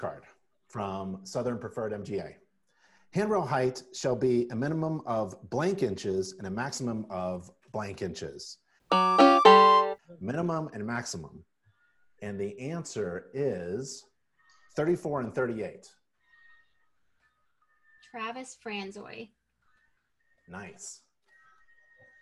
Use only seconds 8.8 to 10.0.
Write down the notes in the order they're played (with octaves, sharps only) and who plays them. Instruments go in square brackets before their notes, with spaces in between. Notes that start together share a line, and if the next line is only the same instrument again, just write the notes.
[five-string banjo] F#3 [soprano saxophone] D6
[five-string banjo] C#4 F4 G4
[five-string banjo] G3 G4 A4 [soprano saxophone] C6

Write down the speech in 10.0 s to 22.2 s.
Minimum and maximum. And the answer is 34 and 38. Travis Franzoy. Nice.